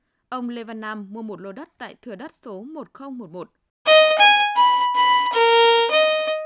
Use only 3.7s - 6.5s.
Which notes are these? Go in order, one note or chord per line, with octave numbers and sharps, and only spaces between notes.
D#5
G#5
B5
B5
A#4
D#5